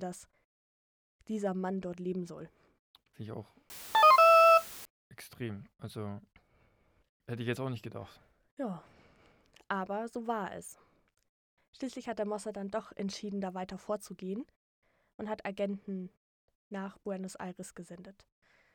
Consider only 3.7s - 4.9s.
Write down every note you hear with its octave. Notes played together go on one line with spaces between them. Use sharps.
A5
D#5
C6
E5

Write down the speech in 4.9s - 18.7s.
extrem. Also hätte ich jetzt auch nicht gedacht. Ja, aber so war es. Schließlich hat der Mossad dann doch entschieden, da weiter vorzugehen und hat Agenten nach Buenos Aires gesendet.